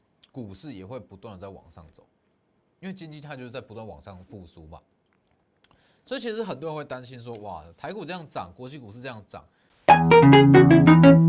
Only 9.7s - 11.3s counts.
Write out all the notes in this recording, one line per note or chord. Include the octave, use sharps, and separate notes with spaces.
E2 G#5
A#4
C#3
G#4
E2 F#4
E4
E3 D#4
C#4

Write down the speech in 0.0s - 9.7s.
股市也会不断的在往上走，因为经济它就是在不断往上复苏嘛。所以其实很多人会担心说，哇，台股这样涨，国际股市这样涨，